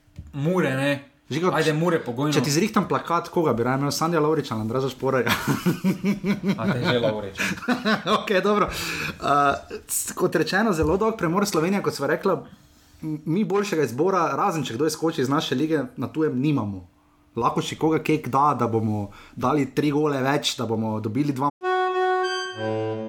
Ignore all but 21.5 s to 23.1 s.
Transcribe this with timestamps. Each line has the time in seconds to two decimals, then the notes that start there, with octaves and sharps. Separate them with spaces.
21.63 F#4
21.94 F#4
22.23 G6
22.54 A2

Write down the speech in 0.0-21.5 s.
Mure, ne. Žiga, Ajde, Mure, pogojno. Če ti zrihtam plakat, koga bi raje imel, Sandja Lovriča, Andraža Šporarja. A te že Lovrič. ok, dobro. Uh, kot rečeno, zelo dolg premor Slovenije, kot sva rekla, mi boljšega izbora, razen če kdo izkoči iz naše lige, na tujem nimamo. Lahko še koga kek da, da bomo dali tri gole več, da bomo dobili dva